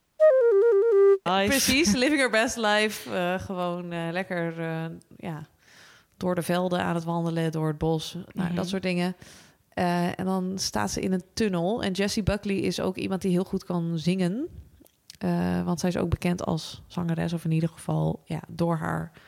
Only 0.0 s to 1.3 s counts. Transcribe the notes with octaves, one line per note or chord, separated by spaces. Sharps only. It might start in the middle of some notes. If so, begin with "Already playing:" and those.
D#5
C5
A#4
G4
A#4
G4
A#4
G4